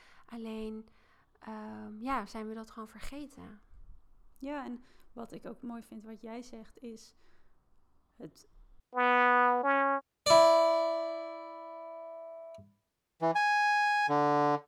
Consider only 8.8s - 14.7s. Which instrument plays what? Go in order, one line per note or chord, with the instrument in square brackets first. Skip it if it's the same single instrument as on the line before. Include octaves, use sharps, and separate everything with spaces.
[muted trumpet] B3
C#4
[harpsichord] E4 D5
[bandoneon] E3
G#5
D3